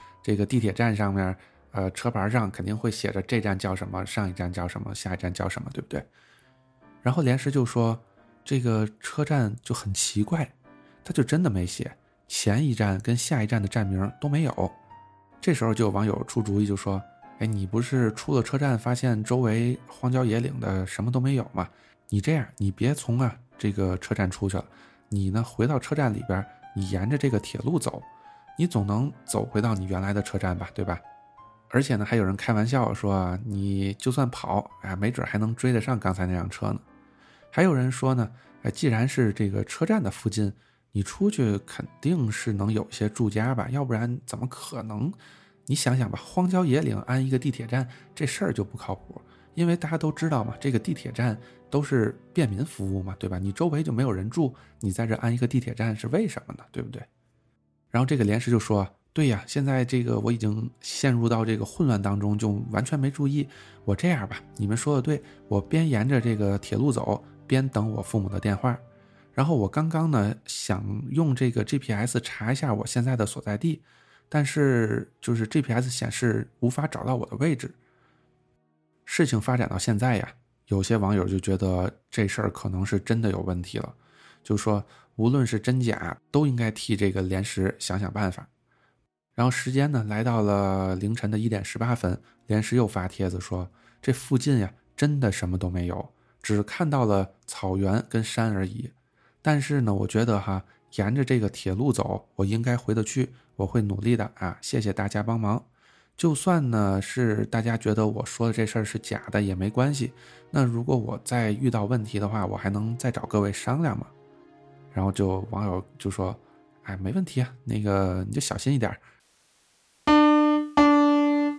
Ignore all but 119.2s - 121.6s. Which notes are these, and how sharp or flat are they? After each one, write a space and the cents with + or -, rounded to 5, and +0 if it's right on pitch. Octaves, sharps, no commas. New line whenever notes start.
D4 +30
D4 -15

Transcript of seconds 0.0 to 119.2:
这个地铁站上面，呃，车牌上肯定会写着这站叫什么，上一站叫什么，下一站叫什么，对不对？然后连石就说，这个车站就很奇怪，他就真的没写前一站跟下一站的站名都没有。这时候就有网友出主意就说。哎，你不是出了车站发现周围荒郊野岭的什么都没有吗？你这样，你别从啊这个车站出去了，你呢回到车站里边，你沿着这个铁路走，你总能走回到你原来的车站吧，对吧？而且呢，还有人开玩笑说啊，你就算跑，哎，没准还能追得上刚才那辆车呢。还有人说呢，哎，既然是这个车站的附近，你出去肯定是能有些住家吧，要不然怎么可能？你想想吧，荒郊野岭安一个地铁站，这事儿就不靠谱。因为大家都知道嘛，这个地铁站都是便民服务嘛，对吧？你周围就没有人住，你在这安一个地铁站是为什么呢？对不对？然后这个连石就说：“对呀，现在这个我已经陷入到这个混乱当中，就完全没注意。我这样吧，你们说的对，我边沿着这个铁路走，边等我父母的电话。然后我刚刚呢想用这个 GPS 查一下我现在的所在地。” 但是，就是 GPS 显示无法找到我的位置。事情发展到现在呀，有些网友就觉得这事儿可能是真的有问题了，就说无论是真假，都应该替这个连石想想办法。然后时间呢，来到了凌晨的一点十八分，连石又发帖子说，这附近呀，真的什么都没有，只看到了草原跟山而已。但是呢，我觉得哈。沿着这个铁路走，我应该回得去。我会努力的啊！谢谢大家帮忙。就算呢是大家觉得我说的这事儿是假的也没关系。那如果我再遇到问题的话，我还能再找各位商量吗？然后就网友就说：“哎，没问题啊，那个你就小心一点